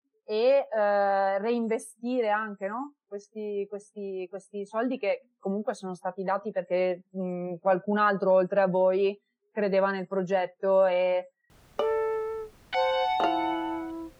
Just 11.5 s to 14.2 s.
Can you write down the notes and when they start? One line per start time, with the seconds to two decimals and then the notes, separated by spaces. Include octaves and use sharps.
11.79 A4 D5
12.74 C5 F#5 A5
13.20 F3 E4 F5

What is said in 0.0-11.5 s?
e eh, reinvestire anche no? questi, questi, questi soldi che comunque sono stati dati perché mh, qualcun altro oltre a voi credeva nel progetto e